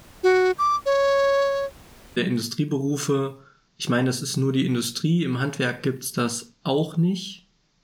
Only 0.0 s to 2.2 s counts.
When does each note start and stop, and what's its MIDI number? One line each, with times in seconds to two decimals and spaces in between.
0.23 0.51 66
0.58 0.76 86
0.86 1.65 73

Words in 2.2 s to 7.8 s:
der Industrieberufe, ich meine, das ist nur die Industrie, im Handwerk gibt's das auch nicht.